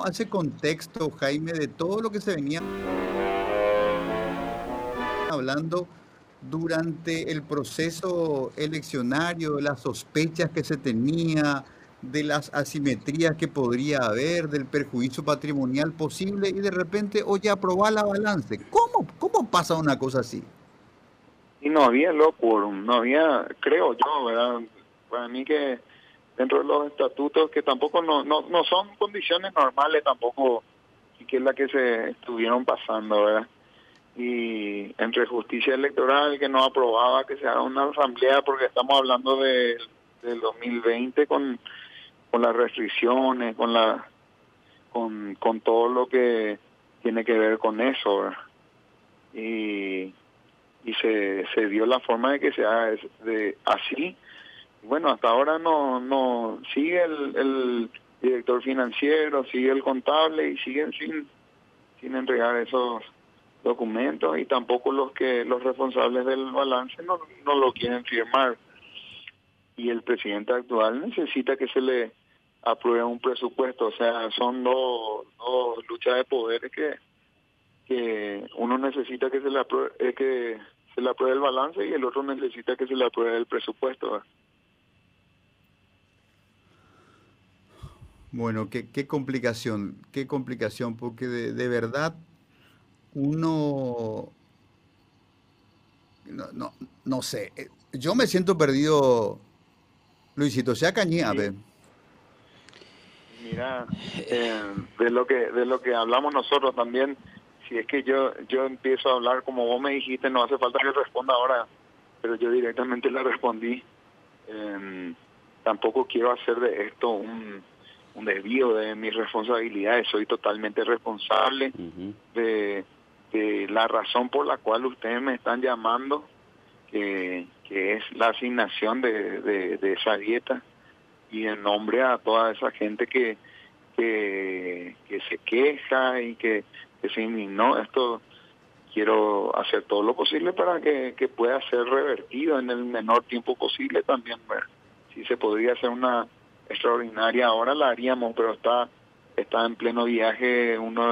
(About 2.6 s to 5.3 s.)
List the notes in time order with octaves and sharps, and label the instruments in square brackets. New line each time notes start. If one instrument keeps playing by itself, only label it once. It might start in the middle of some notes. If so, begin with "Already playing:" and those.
Already playing: [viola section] G3 B3 D4 F4
[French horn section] F#2
G2
G#2
[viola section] F3 A3 C#4
[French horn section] A2
A#2
B2
[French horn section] B2 [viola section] B3 D#4 G#4 B4 D5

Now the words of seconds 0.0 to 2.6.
hace contexto, Jaime, de todo lo que se venía